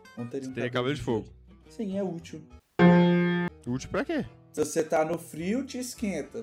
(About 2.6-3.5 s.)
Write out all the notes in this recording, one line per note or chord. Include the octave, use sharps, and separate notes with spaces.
F3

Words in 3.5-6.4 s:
Útil pra quê? Se você tá no frio, te esquenta.